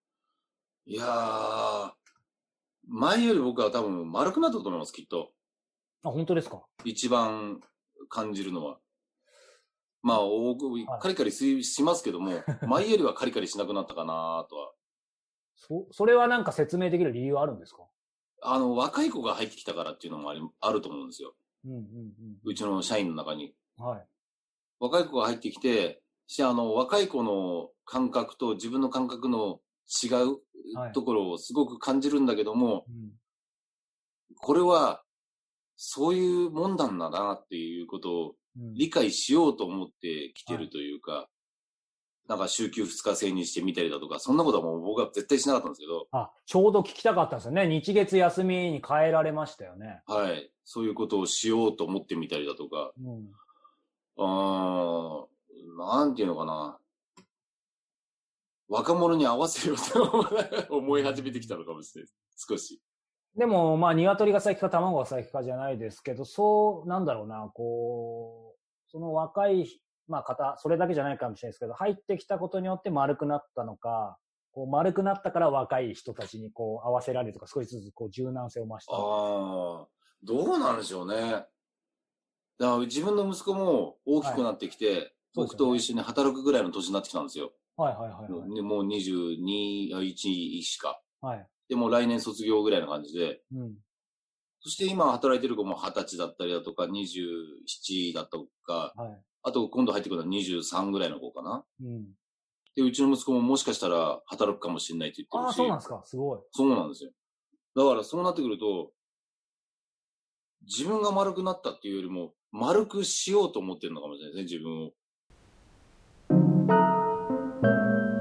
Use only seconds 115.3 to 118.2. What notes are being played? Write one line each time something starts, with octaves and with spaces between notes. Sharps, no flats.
D3 F3 F#3 C4 D#4
A4 E5 A#5 D#6 F#6
C4
A#2 G#3 A#3 C#5 E5 G6